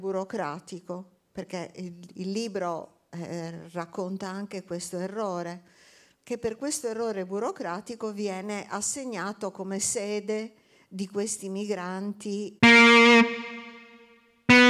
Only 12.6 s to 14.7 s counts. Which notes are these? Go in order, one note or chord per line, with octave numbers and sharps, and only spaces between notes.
A#3
B3